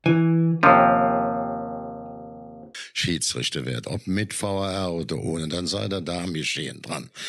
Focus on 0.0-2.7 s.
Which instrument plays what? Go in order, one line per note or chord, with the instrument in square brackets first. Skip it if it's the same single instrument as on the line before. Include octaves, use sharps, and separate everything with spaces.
[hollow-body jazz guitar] E3 [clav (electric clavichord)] G#5
[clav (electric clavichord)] D#2 C3 F3 [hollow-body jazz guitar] C#4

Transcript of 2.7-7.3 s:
Schiedsrichter wird, ob mit VR oder ohne, dann sei da da am Geschehen dran.